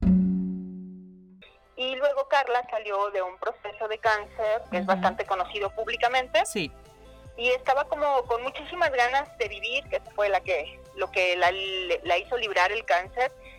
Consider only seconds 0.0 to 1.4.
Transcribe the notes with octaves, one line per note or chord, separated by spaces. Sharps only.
F#3 C#4